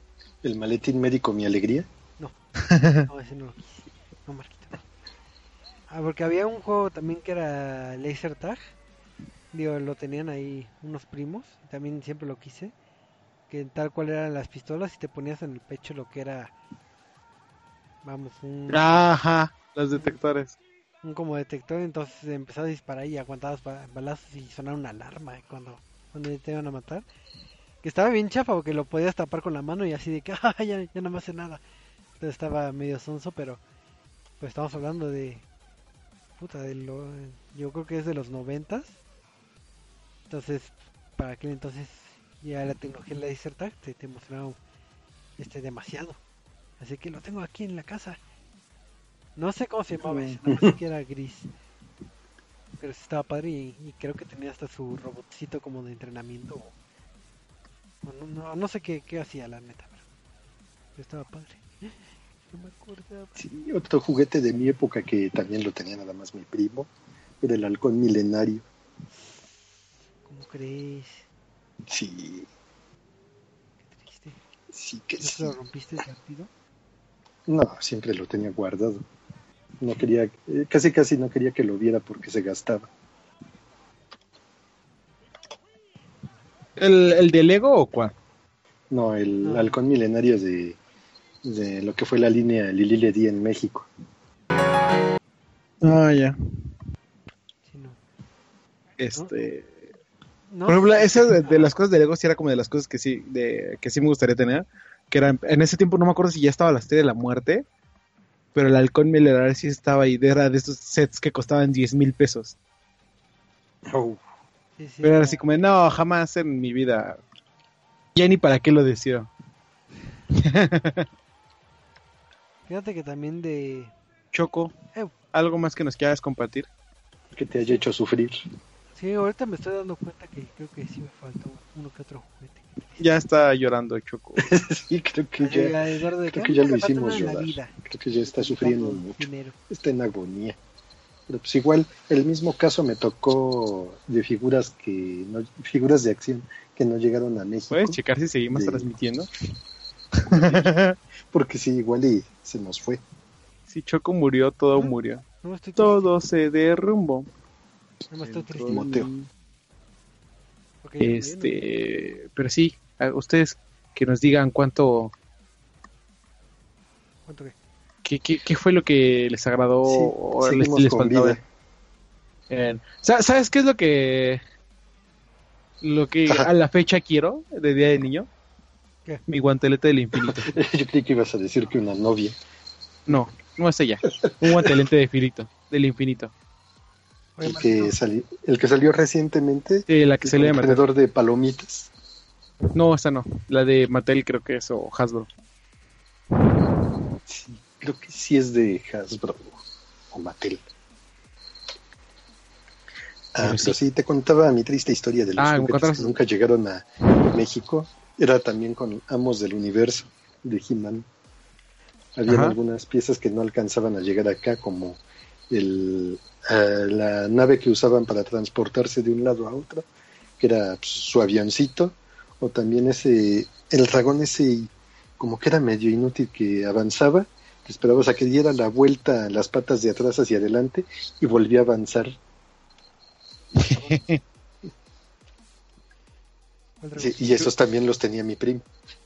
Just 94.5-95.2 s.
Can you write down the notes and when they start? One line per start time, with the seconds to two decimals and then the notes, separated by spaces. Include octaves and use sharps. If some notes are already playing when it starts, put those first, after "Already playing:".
Already playing: E2 C#3 F#3 B4
94.58 C#5
94.74 G#5
94.89 D#3 F#3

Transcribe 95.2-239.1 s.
Ah, ya. Sí, no. Este. No, Por ejemplo, esa de, de las cosas de Lego sí era como de las cosas que sí, de, que sí me gustaría tener. Que era, en ese tiempo no me acuerdo si ya estaba la estrella de la muerte. Pero el halcón milenario sí estaba ahí. Era de esos sets que costaban 10 mil pesos. Oh, sí, sí, Pero era así como, de, no, jamás en mi vida. Ya ni para qué lo deseo. Fíjate que también de... Choco, Eh. ¿algo más que nos quieras compartir? que te haya hecho sufrir. Sí, ahorita me estoy dando cuenta que creo que sí me faltó uno que otro juguete. Ya está llorando Choco. sí, creo que ya, de creo "Ah, que ya lo hicimos llorar. vida". creo que ya está sufriendo mucho. dinero. Está en agonía. Pero pues igual, el mismo caso me tocó de figuras que no, figuras de acción que no llegaron a México. ¿Puedes checar si seguimos transmitiendo? Porque sí, igual y se nos fue. si Choco murió, todo murió. No Todo se derrumbó. Timoteo. Este, pero sí, a ustedes que nos digan cuánto. ¿Cuánto qué? qué, qué, qué fue lo que les agradó Sí, o les, faltaba. ¿Sabes qué es lo que lo que a la fecha quiero de Día de Niño? ¿Qué? Mi guantelete del infinito. Yo creí que ibas a decir que una novia. No, no es ella. Un guantelete de infinito, del infinito. El que, salió, el que salió recientemente. Sí, la que un llama. vendedor de palomitas. No, esa no. La de Mattel creo que es o Hasbro. Sí, creo que sí es de Hasbro o Mattel. Ah, Pero sí. sí. te contaba mi triste historia de los Ah, juguetes que nunca llegaron a México. Era también con Amos del Universo de He-Man. Había Ajá. algunas piezas que no alcanzaban a llegar acá, como el, la nave que usaban para transportarse de un lado a otro, que era pues, su avioncito, o también ese, el dragón ese, como que era medio inútil que avanzaba, que esperabas a que diera la vuelta las patas de atrás hacia adelante y volvía a avanzar. y esos también los tenía mi primo.